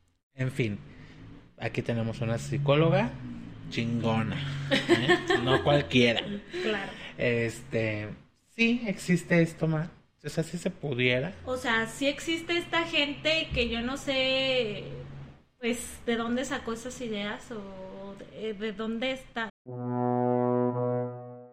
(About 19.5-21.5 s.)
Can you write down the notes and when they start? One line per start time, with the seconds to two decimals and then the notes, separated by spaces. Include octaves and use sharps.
19.69 B2
20.73 B2